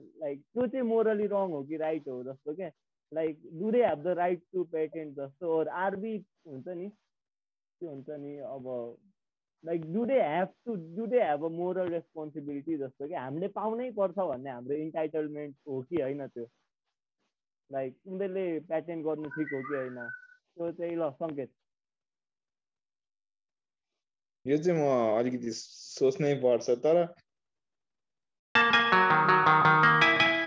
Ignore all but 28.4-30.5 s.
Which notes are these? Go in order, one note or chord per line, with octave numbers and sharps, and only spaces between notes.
A#3 A5
A#3 G#5
F#3
D#3
F#3
D#3
D#3
A#3
E4 G#5
E4 G#5